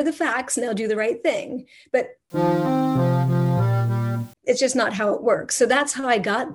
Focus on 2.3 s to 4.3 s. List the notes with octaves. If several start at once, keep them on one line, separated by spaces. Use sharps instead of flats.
D#3 F3
C4
C3 F3
F3
A#2 G3
G3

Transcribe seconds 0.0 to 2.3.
are the facts now do the right thing. But